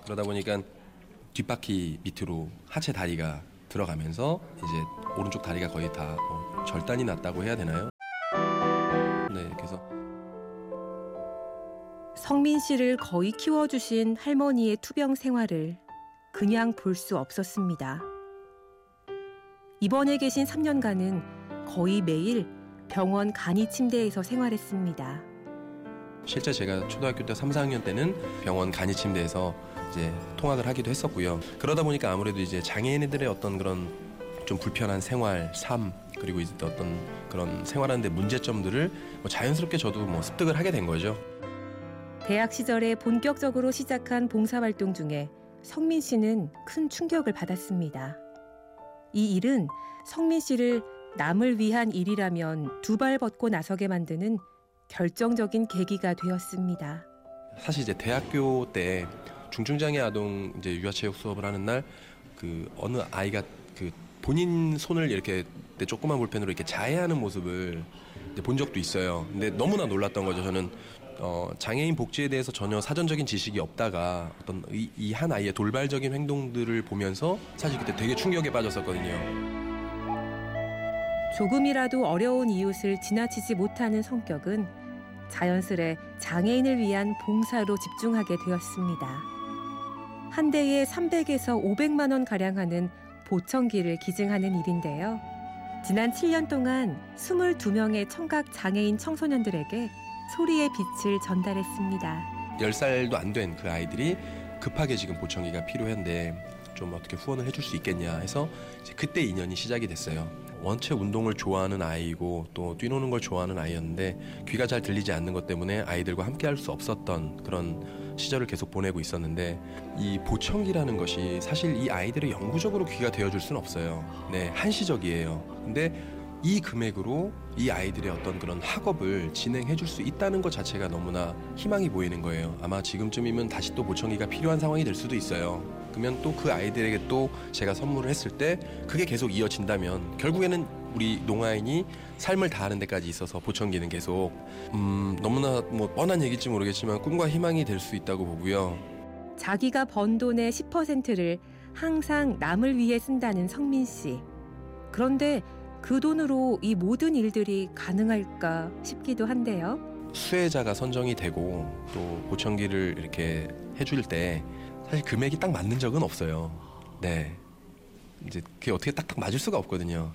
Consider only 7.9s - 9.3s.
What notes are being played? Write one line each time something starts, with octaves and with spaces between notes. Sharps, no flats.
G5
F#5
E5
E3 G3 B3 F#4 D5
E3 G3 B3 F#4
E3 G3 B3 F#4 G4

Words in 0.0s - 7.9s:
그러다 보니까 뒷바퀴 밑으로 하체 다리가 들어가면서 이제 오른쪽 다리가 거의 다 어, 절단이 났다고 해야 되나요?